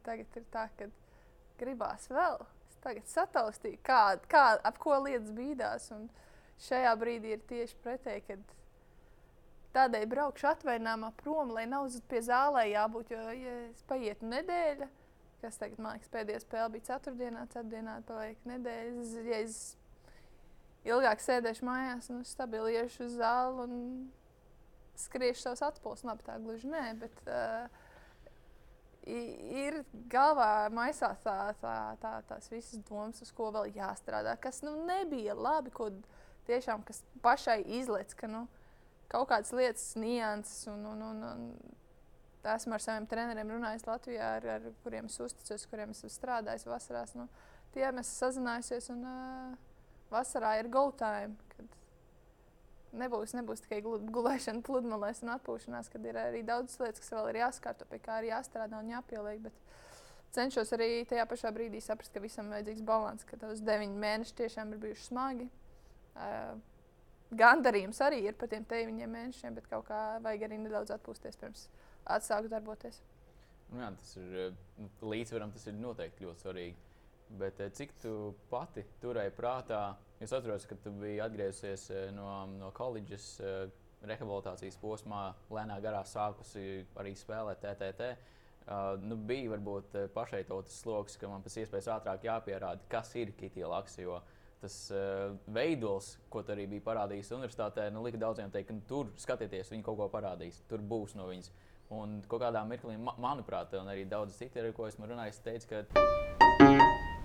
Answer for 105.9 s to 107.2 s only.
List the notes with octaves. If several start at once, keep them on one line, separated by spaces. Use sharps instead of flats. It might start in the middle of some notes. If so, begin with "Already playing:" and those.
D5
A#5
C#3
A#5